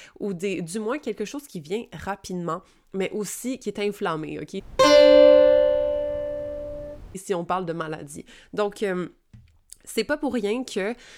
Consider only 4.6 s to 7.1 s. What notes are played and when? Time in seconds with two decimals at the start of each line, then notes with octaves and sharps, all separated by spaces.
4.79 D4 C5